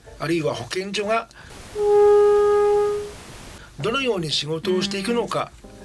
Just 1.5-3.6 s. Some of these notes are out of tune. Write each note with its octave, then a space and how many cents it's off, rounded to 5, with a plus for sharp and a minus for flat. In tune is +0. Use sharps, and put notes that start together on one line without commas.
G#4 -10